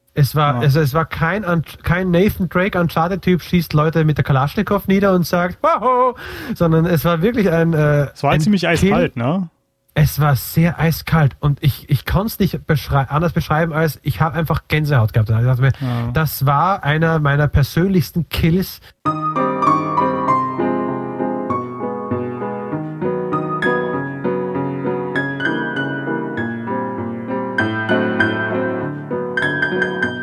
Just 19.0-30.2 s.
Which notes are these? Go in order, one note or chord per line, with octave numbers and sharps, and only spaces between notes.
D#3 D#6
G3 C4 D6
D6
D#3 C#6
G3 C4 B5
C3 C6
F3 G#3 C4
C3
F3 G#3 C4
B2 C#6
G#3 B3
B2
G#3 B3
D#3
F#3 B3
D#3 D#6
F#3 B3 G#6
C#3
F#3 B3
C#3
F#3 B3
C#3 G#6
F#6
E3 G3 A#3 G6
C#3 F#6
E3 G3 A#3
A#2 G#6
G3 C4
A#2
G3 C4
A2 G6
F#3 A3 C4 F#6
A2 G6
F#3 A3 C4
D3
F#3 B3
G6
D3 G#6
G6
F#3 B3
G6
B2 G6